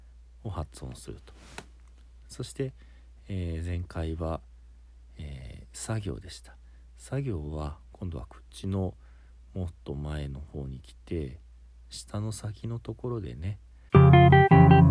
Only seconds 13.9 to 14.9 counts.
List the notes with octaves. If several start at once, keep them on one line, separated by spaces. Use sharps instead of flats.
F2 C#3 G4
F4
G4
F2 C#3 E3 G4
G4